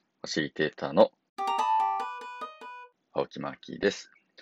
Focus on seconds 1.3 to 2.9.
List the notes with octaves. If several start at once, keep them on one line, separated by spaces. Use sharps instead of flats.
G4
A#5
D#5 A5 B5
G4
B4
B4
D#5
B4